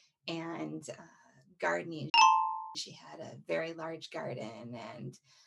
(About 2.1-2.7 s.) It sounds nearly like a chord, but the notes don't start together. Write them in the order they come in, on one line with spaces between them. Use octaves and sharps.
A#5 A5 C6